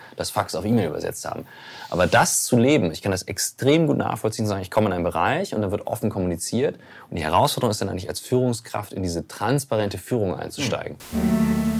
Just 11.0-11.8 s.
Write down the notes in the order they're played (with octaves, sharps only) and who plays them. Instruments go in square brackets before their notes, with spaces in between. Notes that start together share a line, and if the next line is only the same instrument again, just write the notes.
[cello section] D#2 D#3 F#3 A3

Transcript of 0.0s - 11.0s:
das Fax auf E-Mail übersetzt haben. Aber das zu leben, ich kann das extrem gut nachvollziehen, sagen, ich komme in einen Bereich und da wird offen kommuniziert und die Herausforderung ist dann eigentlich als Führungskraft in diese transparente Führung einzusteigen.